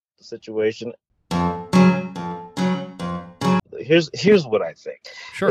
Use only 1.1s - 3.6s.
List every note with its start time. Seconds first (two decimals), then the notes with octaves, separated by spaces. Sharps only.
1.31 F2
1.73 C#3 F#3
2.16 F2
2.57 C#3 F#3
3.00 F2
3.41 C#3 F#3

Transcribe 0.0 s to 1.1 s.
situation.